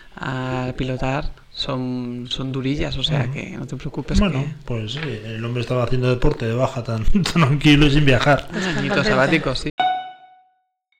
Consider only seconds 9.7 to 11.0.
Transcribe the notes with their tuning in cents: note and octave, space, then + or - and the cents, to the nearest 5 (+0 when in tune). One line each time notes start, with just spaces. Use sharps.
F#5 +10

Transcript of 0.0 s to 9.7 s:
a pilotar son, son durillas, o sea que no te preocupes bueno, que pues sí, el hombre estaba haciendo deporte de baja tan, tan tranquilo y sin viajar. un sabático, sí.